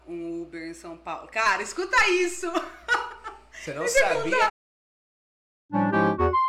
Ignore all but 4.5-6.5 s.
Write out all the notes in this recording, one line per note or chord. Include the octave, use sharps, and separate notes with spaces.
A2 F3 G3 C#4 D4
G#2 F3 G#3 C#4 E4 G4
E2 F#4
C6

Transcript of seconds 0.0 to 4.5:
um Uber em São Paulo. Cara, escuta isso! Você não sabia